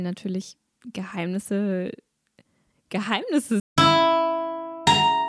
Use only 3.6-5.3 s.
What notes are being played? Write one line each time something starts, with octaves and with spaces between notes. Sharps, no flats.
E4
A#5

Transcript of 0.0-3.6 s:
natürlich Geheimnisse Geheimnisse